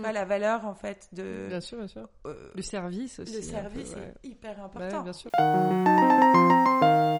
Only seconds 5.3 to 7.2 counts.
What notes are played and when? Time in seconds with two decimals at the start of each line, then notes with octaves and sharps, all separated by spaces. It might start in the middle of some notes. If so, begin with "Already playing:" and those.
5.34 F5
5.38 D#3 F#5
5.54 F#3
5.71 F#3
5.86 D#4 A5
5.98 C4 A#5
6.10 A5
6.18 C4 A#5
6.34 F3 C6
6.50 C4 A#5
6.66 C4 C6
6.81 D#3 F5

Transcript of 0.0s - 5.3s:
vois, la valeur, en fait, de, Bien sûr, bien sûr. euh, Le service aussi. le peu, service ouais. est hyper important, ouais, bien sûr.